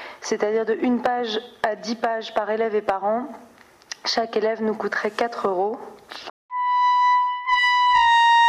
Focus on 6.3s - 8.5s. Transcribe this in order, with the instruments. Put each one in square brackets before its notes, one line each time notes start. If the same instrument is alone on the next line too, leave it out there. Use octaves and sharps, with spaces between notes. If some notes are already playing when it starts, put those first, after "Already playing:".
[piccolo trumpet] B5
B5
A#5